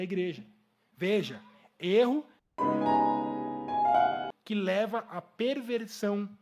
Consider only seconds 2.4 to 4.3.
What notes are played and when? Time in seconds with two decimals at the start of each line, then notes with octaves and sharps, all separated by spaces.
2.58 C#3 G#3 B3 D#4 B5
2.81 G#5
2.86 A#5
3.68 G#5
3.85 F5
3.94 F#5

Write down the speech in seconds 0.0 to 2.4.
igreja. Veja, erro